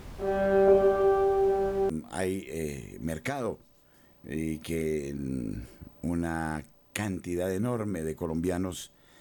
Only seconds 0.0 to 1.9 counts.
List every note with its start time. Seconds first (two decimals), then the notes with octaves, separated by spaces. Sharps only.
0.21 G3
0.71 G4
1.45 G3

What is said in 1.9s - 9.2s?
hay eh, mercado y que una cantidad enorme de colombianos